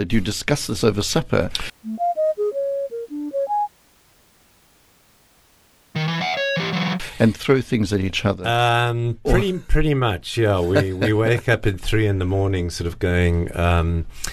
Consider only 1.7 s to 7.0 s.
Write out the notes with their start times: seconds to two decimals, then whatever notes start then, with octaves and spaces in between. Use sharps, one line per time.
1.84 A3
1.99 F5
2.16 D#5
2.38 G#4
2.54 C#5
2.91 A#4
3.09 D4
3.33 C#5
3.48 G#5
5.96 D#3
6.08 E3
6.21 E5 F#5
6.37 C#5
6.57 E3 G4
6.73 E3 F#3